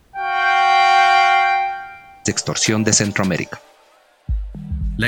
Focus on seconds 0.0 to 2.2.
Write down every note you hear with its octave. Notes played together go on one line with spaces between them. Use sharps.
F#4 F5 G5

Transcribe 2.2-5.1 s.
de extorsión de Centroamérica. La